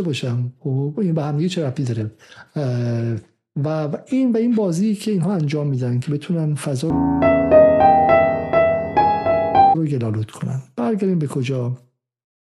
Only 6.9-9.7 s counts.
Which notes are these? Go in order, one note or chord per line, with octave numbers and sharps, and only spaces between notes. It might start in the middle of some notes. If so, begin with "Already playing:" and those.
Already playing: E2 C#3 E3
E5
D#5
G5
E5
E5
G#5
E5
G5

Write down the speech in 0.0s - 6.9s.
باشم. خب، این به هم چه ربطی داره؟ و این و این بازی که اینها انجام میدن که بتونن فضا